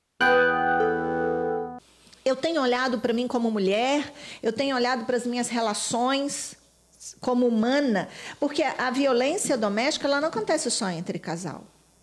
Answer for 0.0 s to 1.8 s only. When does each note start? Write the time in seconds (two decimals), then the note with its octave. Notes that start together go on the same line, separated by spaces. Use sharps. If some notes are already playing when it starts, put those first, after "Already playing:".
0.21 E2 B3 G5 F#6
0.80 A4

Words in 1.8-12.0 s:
Eu tenho olhado para mim como mulher, eu tenho olhado para as minhas relações como humana, porque a violência doméstica ela não acontece só entre casal.